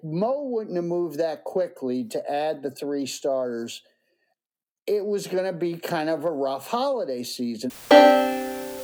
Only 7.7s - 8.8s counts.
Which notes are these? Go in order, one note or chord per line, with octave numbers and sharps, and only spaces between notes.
C4 D4 G4